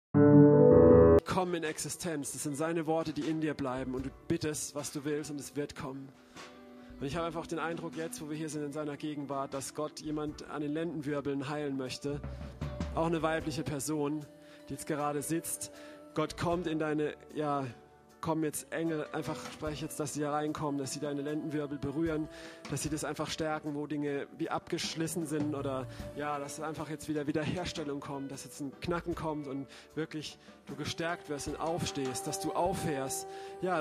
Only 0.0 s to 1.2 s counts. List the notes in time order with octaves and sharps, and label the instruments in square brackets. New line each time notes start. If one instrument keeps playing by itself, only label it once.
[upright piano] D3
D3
B3
E2
E2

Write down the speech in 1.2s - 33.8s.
kommen in Existenz. Das sind seine Worte, die in dir bleiben. Und du bittest, was du willst, und es wird kommen. Und ich habe einfach den Eindruck jetzt, wo wir hier sind in seiner Gegenwart, dass Gott jemand an den Lendenwirbeln heilen möchte. Auch eine weibliche Person, die jetzt gerade sitzt. Gott kommt in deine, ja, kommen jetzt Engel, einfach spreche jetzt, dass sie da reinkommen, dass sie deine Lendenwirbel berühren, dass sie das einfach stärken, wo Dinge wie abgeschlissen sind oder ja, dass einfach jetzt wieder Wiederherstellung kommt, dass jetzt ein Knacken kommt und wirklich du gestärkt wirst und aufstehst, dass du aufhörst, ja,